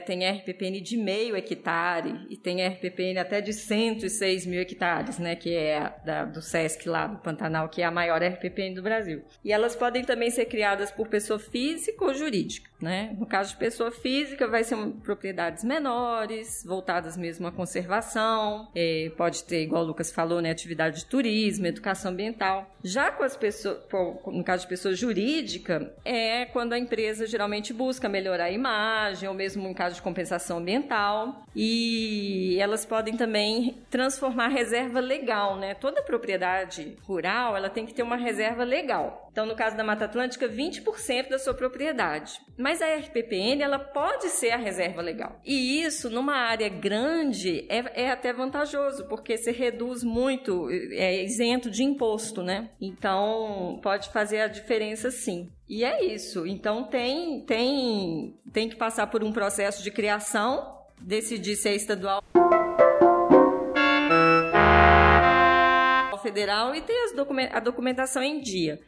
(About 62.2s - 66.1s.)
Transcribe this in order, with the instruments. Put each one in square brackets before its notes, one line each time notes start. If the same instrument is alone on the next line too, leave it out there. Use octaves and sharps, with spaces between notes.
[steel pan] F4 F#4
E5
C5 D5 E5
F4
C#4 D#4 F#4 C5
[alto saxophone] D4 [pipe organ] C#5 F5
[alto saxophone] E3 [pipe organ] E6
[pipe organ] D#2 G#3 [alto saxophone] F4
[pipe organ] C4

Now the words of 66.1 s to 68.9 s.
ou federal e ter document a documentação em dia.